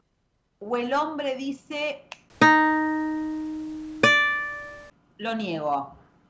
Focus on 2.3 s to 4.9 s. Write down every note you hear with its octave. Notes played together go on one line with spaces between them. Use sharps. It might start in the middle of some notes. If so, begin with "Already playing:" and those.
D#4
D5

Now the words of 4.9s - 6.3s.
lo niego.